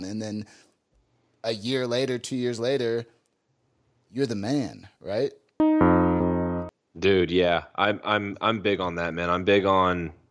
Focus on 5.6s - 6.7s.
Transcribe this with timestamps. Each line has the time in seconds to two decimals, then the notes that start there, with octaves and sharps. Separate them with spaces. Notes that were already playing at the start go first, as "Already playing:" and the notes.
Already playing: D#4
5.81 F2
6.20 F2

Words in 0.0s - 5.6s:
And then a year later, two years later, you're the man, right?